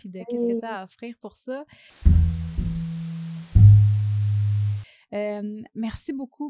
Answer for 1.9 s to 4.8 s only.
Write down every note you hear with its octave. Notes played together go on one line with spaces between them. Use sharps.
E2
E3
G#2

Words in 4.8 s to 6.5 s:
merci beaucoup.